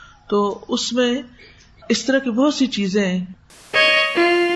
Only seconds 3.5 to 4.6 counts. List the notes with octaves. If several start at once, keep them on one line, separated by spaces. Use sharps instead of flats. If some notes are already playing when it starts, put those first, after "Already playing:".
C#5 D#5
F4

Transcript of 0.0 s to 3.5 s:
تو اس میں اس طرح کی بہت سی چیزیں